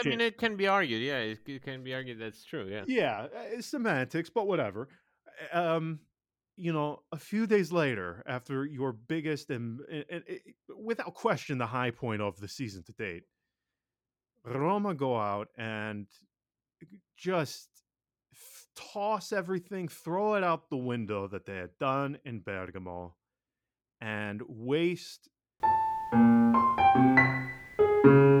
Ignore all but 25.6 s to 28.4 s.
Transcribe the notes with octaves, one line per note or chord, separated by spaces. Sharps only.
A5
A#2
C6
G5
C3
B6
G#4
C#3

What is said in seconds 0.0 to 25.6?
I mean, it can be argued. Yeah, it, it can be argued that's true. Yeah. Yeah, it's semantics, but whatever. Um, you know, a few days later, after your biggest and, and, and, eh, eh, without question the high point of the season to date, Roma go out and just f- toss everything, throw it out the window that they had done in Bergamo, and waste.